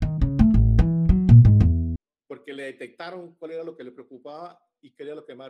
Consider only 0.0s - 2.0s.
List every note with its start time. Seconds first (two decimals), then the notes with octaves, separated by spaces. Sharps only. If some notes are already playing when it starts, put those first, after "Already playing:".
0.02 D#3
0.22 C#3
0.39 A3
0.54 A1
0.79 E3
1.09 F#3
1.29 A#2
1.45 G#2
1.61 E2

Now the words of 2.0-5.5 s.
porque le detectaron cuál era lo que le preocupaba y qué era lo que más